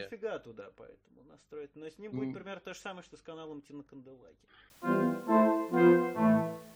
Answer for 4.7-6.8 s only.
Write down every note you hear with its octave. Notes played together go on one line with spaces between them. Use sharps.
E3 G3 B3 F4 C5
A3 E4 A4 C5
F3 B3 F4 C5
A2 E3 A3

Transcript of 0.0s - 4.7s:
Дофига туда, поэтому настроить. Но с ним будет примерно то же самое, что с каналом Тина Канделаки.